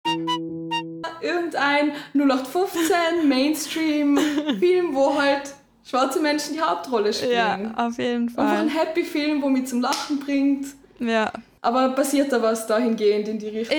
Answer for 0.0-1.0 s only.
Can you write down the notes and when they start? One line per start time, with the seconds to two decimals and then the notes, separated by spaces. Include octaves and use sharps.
0.05 E3 A#5
0.27 B5
0.49 E3
0.71 A#5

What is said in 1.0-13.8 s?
irgendein 0815 Mainstream-Film, wo halt schwarze Menschen die Hauptrolle spielen. Ja, auf jeden Einfach Fall. ein Happy-Film, wo mich zum Lachen bringt. Ja. Aber passiert da was dahingehend in die Richtung?